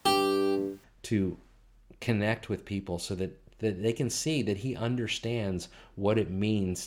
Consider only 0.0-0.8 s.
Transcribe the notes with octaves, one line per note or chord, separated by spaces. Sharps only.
G2 G4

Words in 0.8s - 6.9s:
to connect with people so that, that they can see that he understands what it means